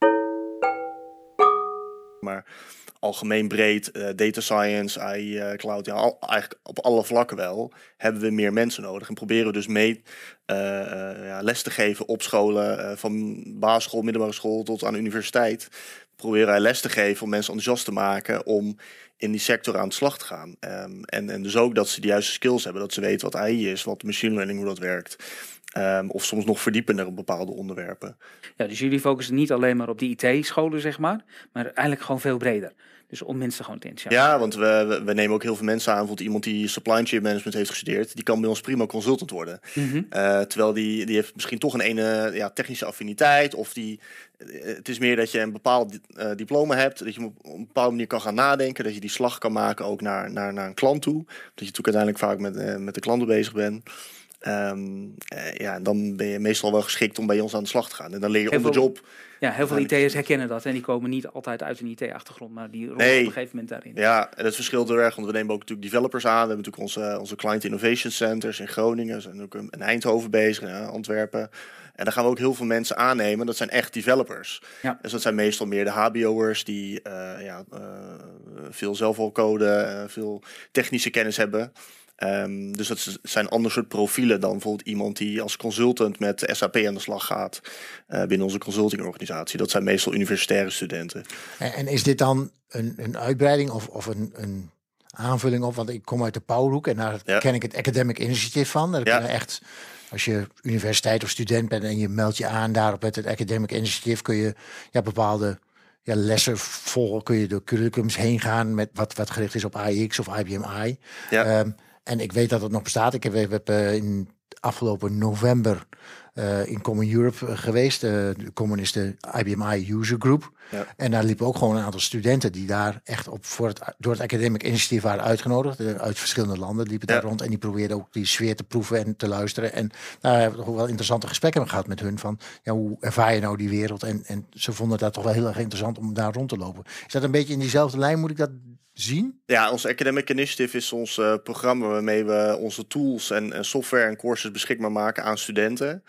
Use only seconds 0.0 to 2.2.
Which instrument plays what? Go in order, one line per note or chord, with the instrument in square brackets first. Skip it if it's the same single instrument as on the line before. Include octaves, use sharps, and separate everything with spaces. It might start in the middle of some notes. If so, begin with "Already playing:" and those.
[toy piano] E4 A4 C#5
B4 G5
G#4 F#5 D6 D#6